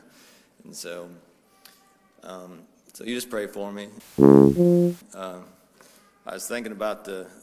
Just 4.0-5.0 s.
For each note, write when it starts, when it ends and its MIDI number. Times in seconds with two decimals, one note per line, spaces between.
4.19 4.48 37
4.57 4.87 53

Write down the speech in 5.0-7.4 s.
Uh, I was thinking about the